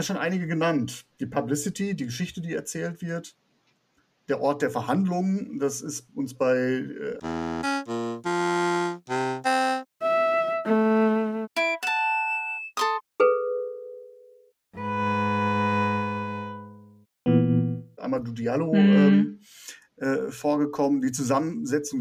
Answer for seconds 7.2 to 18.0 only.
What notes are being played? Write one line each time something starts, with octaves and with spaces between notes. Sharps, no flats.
E2
C#4
A#2
F3
C3
C4
E5
A3
E4 D7
F#5 A5 E7
A4 C6 D#6
G#4 A4 B4
G#2 B4
A#2 E3 B3